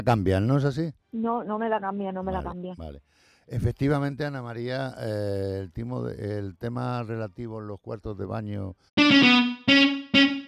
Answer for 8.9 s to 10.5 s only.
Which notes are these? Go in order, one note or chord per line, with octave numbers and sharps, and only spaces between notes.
D4
C#4
B3
C#4
C#4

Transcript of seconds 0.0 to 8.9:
cambian, ¿no es así? No, no me la cambia, no me la Vale, cambia. Vale. Efectivamente, Ana María, eh, el, timo de- el tema relativo a los cuartos de baño,